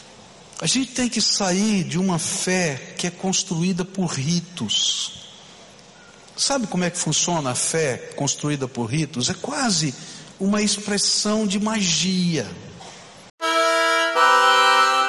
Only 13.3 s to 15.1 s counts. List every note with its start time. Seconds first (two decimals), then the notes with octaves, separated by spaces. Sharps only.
13.42 E4 A#4
14.16 C4 G4 B4 A#5 E6 F#6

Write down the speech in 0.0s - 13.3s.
A gente tem que sair de uma fé que é construída por ritos. Sabe como é que funciona a fé construída por ritos? É quase uma expressão de magia.